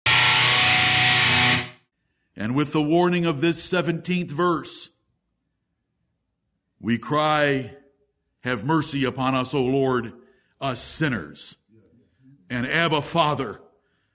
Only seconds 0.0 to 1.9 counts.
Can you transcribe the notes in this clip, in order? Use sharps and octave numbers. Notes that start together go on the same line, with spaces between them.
B2 D#3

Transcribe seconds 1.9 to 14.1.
and with the warning of this 17th verse, we cry, have mercy upon us, O Lord, us sinners. And Abba Father,